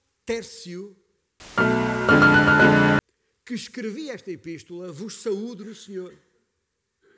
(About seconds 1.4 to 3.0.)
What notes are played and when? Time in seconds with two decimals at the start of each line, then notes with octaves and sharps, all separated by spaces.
1.58 B1 B2 A3 F6
2.09 F2 D3 G#3 F6
2.22 F6
2.34 F#6
2.47 F6
2.59 F2 D3 G#3 F#6